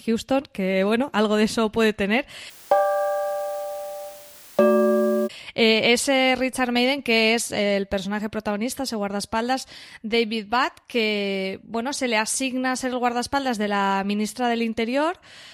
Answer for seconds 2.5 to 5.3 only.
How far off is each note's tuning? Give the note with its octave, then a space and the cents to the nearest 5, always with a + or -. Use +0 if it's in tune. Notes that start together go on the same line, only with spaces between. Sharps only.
D5 +0 G5 +15
A3 +0 F#4 +0 D5 +0